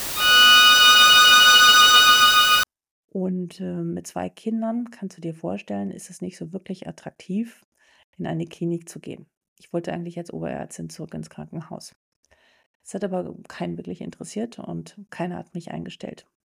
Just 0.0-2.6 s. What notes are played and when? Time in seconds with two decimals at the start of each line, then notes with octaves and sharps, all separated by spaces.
0.22 D#6 F#6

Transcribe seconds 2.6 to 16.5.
Und äh, mit zwei Kindern kannst du dir vorstellen, ist es nicht so wirklich attraktiv, in eine Klinik zu gehen. Ich wollte eigentlich als Oberärztin zurück ins Krankenhaus. Es hat aber keinen wirklich interessiert und keiner hat mich eingestellt.